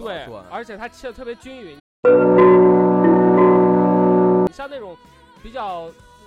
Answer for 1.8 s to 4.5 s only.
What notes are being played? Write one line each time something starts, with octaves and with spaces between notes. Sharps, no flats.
B2 F#3 D4 B4
F#4
E4
F#4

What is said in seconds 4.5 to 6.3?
你像那种比较。